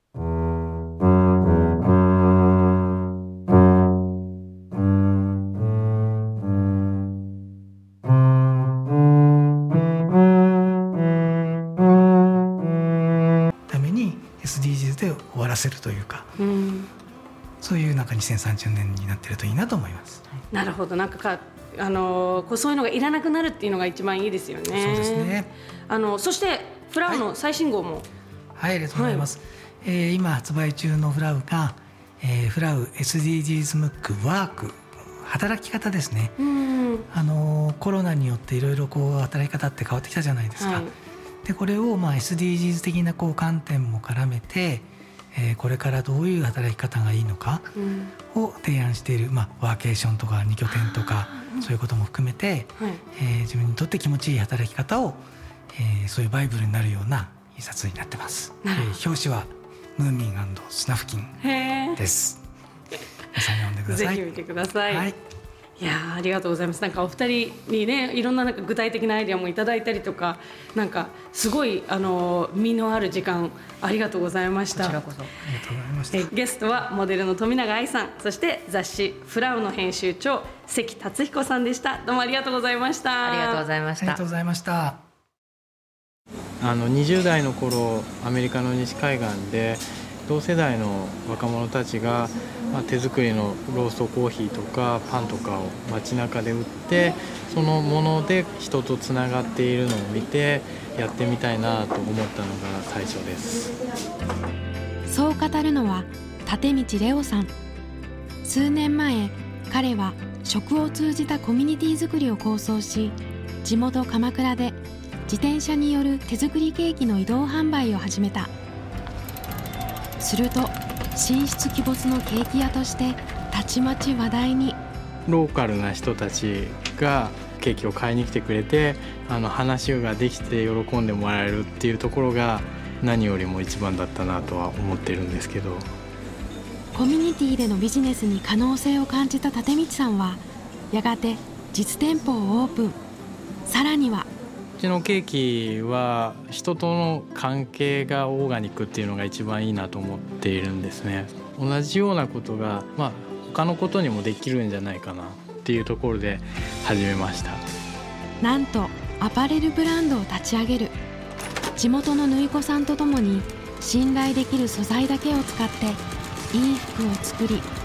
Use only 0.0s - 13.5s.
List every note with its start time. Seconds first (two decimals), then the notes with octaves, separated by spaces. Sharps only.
0.17 E2
1.00 F#2
1.43 E2
1.83 F#2
3.49 F#2
4.73 G2
5.56 A2
6.39 G2
8.05 C3
8.88 D3
9.71 E3
10.12 F#3
10.95 E3
11.79 F#3
12.61 E3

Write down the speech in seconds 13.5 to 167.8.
ために SDGs で終わらせるというかうん。そういうなんか2030年になってるといいなと思います。なるほど。なんかかあのこうそういうのがいらなくなるっていうのが一番いいですよね。そうですね。あのそしてフラウの最新号も、はい、ありがとうございます。えー今発売中のフラウが、えーフラウ SDGs ムックワーク 働き方ですね。うんあのーコロナによっていろいろこう働き方って変わってきたじゃないですか。はい でこれをまあ SDGs 的なこう観点も絡めて、えーこれからどういう働き方がいいのかうんを提案している、まあ、ワーケーションとか二拠点とかそういうことも含めて、はいえー自分にとって気持ちいい働き方を、えーそういうバイブルになるような一冊になってます。えー表紙はムーミンスナフキンです。皆さん読んでください。ぜひ見てください。はいい、やーありがとうございます。なんかお二人にねいろんななんか具体的なアイデアもいただいたりとかなんかすごいあの身のある時間ありがとうございました。こちらこそありがとうございました。えゲストはモデルの富永愛さんそして雑誌「フラウ」の編集長関達彦さんでしたどうもありがとうございましたありがとうございましたありがとうございました。あの20代の頃アメリカの西海岸で 同世代の若者たちが、まあ、手作りのローストコーヒーとかパンとかを街中で売ってそのもので人とつながっているのを見てやってみたいなと思ったのが最初です。そう語るのは立道レオさん数年前彼は食を通じたコミュニティ作りを構想し地元鎌倉で自転車による手作りケーキの移動販売を始めたすると神出鬼没のケーキ屋としてたちまち話題に。ローカルな人たちがケーキを買いに来てくれてあの話ができて喜んでもらえるっていうところが何よりも一番だったなとは思ってるんですけど。コミュニティでのビジネスに可能性を感じた立道さんはやがて実店舗をオープン。さらにはうちのケーキは人との関係がオーガニックっていうのが一番いいなと思っているんですね。同じようなことがまあ他のことにもできるんじゃないかなっていうところで始めました。なんとアパレルブランドを立ち上げる。地元の縫い子さんとともに信頼できる素材だけを使っていい服を作り